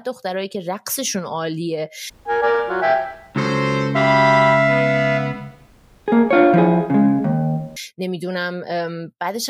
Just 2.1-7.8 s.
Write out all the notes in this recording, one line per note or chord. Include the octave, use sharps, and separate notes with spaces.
A#4 G#5
A#4 D5 G#5
F#3 F4
E5 G5 G#5
C#2 F#3 A4 C5
F#2 G4 E5 F5 B5
B3
A#3 G#4
D4 F4 C#5
F3 E4 G#4
C#3 G#3
D#2